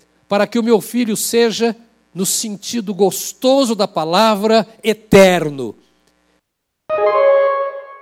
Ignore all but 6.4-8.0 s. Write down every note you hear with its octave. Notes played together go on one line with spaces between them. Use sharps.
D#5
G#4
C6
C#5